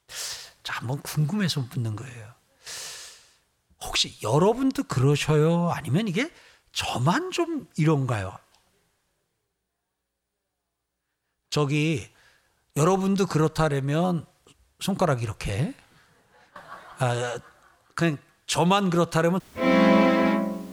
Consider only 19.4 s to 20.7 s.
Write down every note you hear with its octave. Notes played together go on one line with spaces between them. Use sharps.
F#3 G#3 C4 C#4 E4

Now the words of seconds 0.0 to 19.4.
자, 한번 궁금해서 묻는 거예요. 혹시 여러분도 그러셔요? 아니면 이게 저만 좀 이런가요? 저기 여러분도 그렇다면 손가락 이렇게 아, 그냥 저만 그렇다면